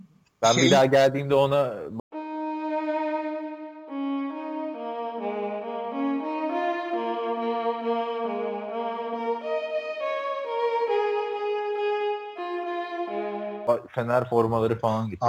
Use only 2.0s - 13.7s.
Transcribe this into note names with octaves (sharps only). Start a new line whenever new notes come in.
D#4
C#4
D#4
A#3
G#3
A#3
C#4
D#4
F4
A#3
A#3
A#3
G#3
A#3
A#4
D#5
D#5
C#5
A#4
G#4
G#4
G#4
F4
F4
G#3